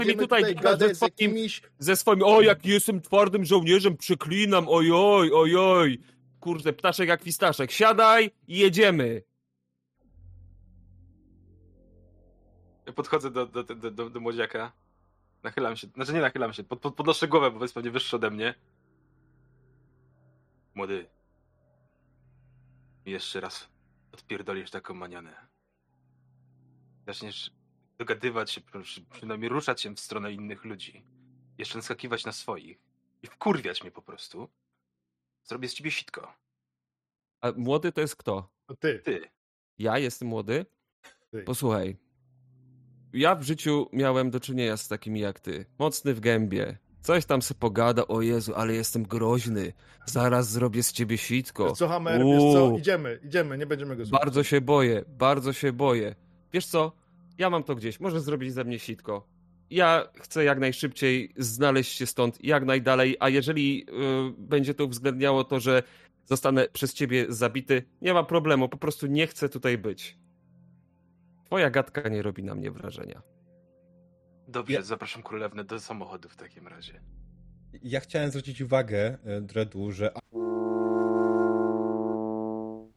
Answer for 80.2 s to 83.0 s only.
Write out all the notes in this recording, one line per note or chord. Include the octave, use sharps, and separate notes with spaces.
A2 F4